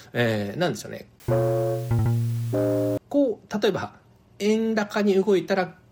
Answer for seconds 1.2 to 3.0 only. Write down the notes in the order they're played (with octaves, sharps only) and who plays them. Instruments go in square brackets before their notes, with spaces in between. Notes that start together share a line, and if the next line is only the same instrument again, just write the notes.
[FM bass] B2 [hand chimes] F4 A4 C#5 F5
[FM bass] A#2
A2
A#2
[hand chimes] D4 G4 C5 D#5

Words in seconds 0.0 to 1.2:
えー、なんでしょうね。